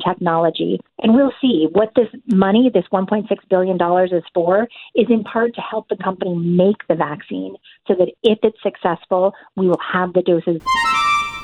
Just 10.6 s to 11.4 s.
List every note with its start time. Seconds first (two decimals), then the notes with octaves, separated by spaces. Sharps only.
10.67 C6
10.76 A#5
10.85 E6
10.94 D6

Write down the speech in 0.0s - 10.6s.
technology. And we'll see what this money, this $1.6 billion is for, is in part to help the company make the vaccine so that if it's successful, we will have the doses